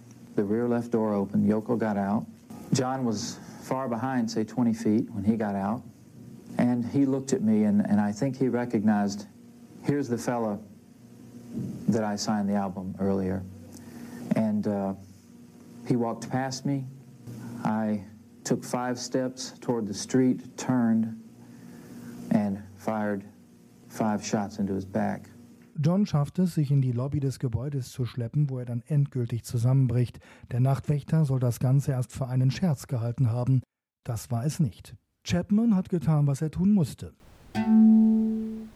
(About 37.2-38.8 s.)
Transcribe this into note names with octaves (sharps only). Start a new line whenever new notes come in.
A3 F#4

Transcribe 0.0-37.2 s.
the rear left door opened, Yoko got out. John was far behind, say 20 feet, when he got out. And he looked at me, and, and I think he recognized here's the fella that I signed the album earlier. And uh, He walked past me. I took five steps toward the street, turned, and fired five shots into his back. John schafft es, sich in die Lobby des Gebäudes zu schleppen, wo er dann endgültig zusammenbricht. Der Nachtwächter soll das Ganze erst für einen Scherz gehalten haben. Das war es nicht. Chapman hat getan, was er tun musste.